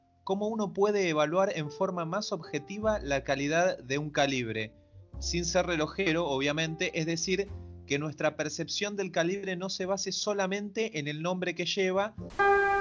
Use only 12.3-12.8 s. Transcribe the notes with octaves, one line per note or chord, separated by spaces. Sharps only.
G4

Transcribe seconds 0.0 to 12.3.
cómo uno puede evaluar en forma más objetiva la calidad de un calibre, sin ser relojero, obviamente, es decir, que nuestra percepción del calibre no se base solamente en el nombre que lleva,